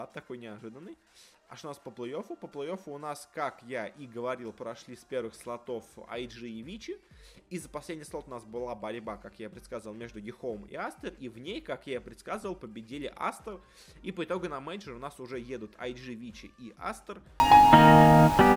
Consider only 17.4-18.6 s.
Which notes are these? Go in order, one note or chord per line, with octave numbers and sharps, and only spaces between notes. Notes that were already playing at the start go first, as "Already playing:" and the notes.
Already playing: G#5 A#5
G#5
D#3 A#3 D#4 A#4
G3 B3 G4